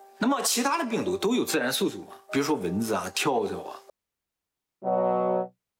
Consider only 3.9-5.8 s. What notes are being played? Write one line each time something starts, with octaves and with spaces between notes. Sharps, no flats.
B2 F#3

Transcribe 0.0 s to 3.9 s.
那么其他的病毒都有自然宿主嘛，比如说蚊子啊、跳蚤啊、